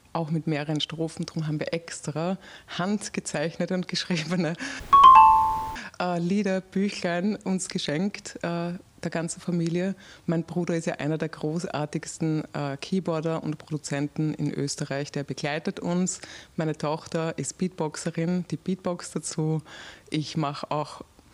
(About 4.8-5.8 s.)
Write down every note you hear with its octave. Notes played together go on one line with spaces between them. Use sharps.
C#6
C6
A5